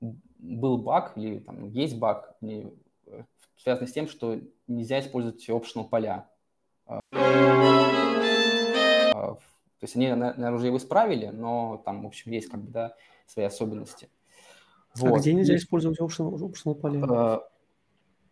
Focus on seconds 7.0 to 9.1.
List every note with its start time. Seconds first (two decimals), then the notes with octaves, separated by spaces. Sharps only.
7.15 C3 C#4 C5
7.61 A4 E5 B5
7.92 A3 A#3 G#4
8.22 A5
8.72 C4 D#5